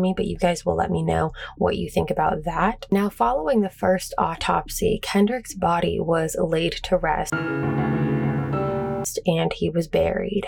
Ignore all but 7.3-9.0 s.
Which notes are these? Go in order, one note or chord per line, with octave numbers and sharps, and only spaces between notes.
E3 F6
C#3
D2
D2
E3
C#3
D2
D2
G3 E6
A#2